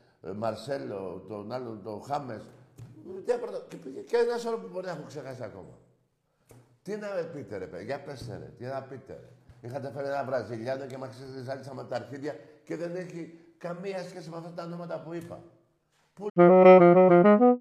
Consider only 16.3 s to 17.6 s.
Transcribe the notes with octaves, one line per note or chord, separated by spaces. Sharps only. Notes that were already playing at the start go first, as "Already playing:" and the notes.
F3
F#3
F#3
F3
F#3
F3
G#3
B3